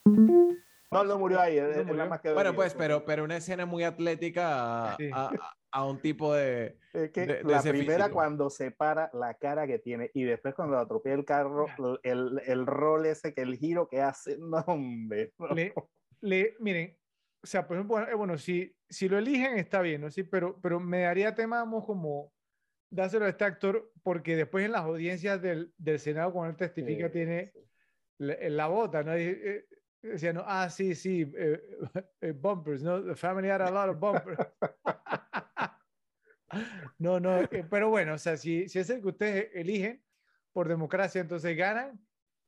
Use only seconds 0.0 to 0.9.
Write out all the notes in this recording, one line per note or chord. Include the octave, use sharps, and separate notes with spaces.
G#3
A3
F4